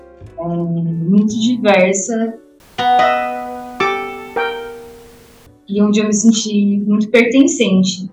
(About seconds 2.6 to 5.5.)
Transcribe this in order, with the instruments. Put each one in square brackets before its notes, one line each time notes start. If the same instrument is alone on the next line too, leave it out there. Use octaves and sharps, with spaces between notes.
[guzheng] B3 A#5
[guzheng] B4 [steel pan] D#5 E5
[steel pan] G4 D6 [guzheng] A4
[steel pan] A#4 G5